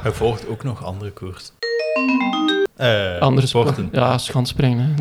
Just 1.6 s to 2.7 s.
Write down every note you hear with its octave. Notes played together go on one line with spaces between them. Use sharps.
A#4
D#5
C4
B3
G3
D#4
G4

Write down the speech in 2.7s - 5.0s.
Eh, Andere sporten. Ja, schanspringen. Hè.